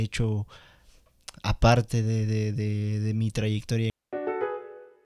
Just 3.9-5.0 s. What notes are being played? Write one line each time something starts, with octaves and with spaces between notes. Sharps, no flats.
D4 F#4
F#4 A4
G#4 B4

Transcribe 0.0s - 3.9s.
he hecho aparte de, de, de, de, mi trayectoria